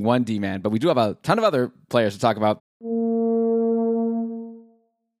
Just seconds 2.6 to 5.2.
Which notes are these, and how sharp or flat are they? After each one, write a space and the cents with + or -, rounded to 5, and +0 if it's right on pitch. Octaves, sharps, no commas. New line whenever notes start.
A#3 -35